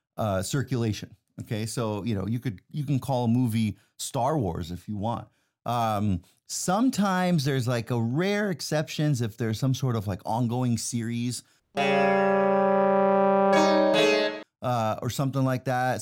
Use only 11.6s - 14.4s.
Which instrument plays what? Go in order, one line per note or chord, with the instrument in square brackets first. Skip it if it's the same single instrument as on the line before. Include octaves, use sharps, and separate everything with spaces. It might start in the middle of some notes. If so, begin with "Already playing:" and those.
[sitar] C#3 [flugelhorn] G3
[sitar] D#4 C#5
G#3 A3